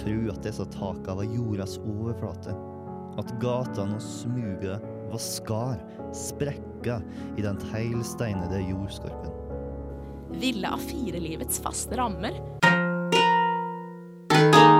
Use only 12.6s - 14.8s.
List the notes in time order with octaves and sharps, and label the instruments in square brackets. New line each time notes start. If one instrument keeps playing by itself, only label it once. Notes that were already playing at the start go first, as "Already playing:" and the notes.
[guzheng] F3 A#5
[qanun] A#4 B4
[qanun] D#3 B4 [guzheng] A4
[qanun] G#3 A#3 D#4 [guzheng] G#4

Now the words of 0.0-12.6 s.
tro at disse takene var jordas overflate. At gatene og smuga var skar, sprekker i den teglsteinede jordskorpen. Ville A4-livets faste rammer